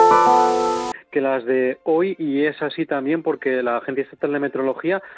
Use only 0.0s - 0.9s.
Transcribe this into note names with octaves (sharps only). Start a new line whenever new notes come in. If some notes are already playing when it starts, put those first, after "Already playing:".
Already playing: F3 A4
B4 D5
B3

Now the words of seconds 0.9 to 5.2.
que las de hoy y es así también porque la Agencia Estatal de Meteorología